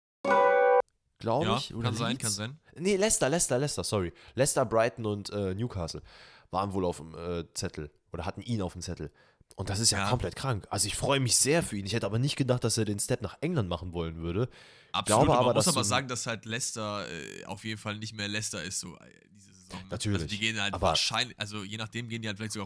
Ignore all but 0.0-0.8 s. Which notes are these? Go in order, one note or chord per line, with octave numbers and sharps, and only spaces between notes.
G4 B4 C#5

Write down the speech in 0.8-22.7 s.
Glaube Ja, ich. kann sein, Leeds? kann sein. Nee, Leicester, Leicester, Leicester, sorry. Leicester, Brighton und äh, Newcastle waren wohl auf dem äh, Zettel oder hatten ihn auf dem Zettel. Und das ist ja, Ja. komplett krank. Also ich freue mich sehr für ihn. Ich hätte aber nicht gedacht, dass er den Step nach England machen wollen würde. Absolut, Glaube aber man muss aber sagen, dass halt Leicester äh, auf jeden Fall nicht mehr Leicester ist, so äh, diese Saison. Natürlich, Also die gehen halt aber- wahrscheinlich, also je nachdem gehen die halt vielleicht sogar